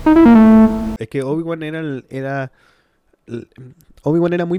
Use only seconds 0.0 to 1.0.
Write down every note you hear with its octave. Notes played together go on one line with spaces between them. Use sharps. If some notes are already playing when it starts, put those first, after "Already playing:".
D#4
E4
A#3
A3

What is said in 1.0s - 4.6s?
es que Obi-Wan era, el- era Obi-Wan era muy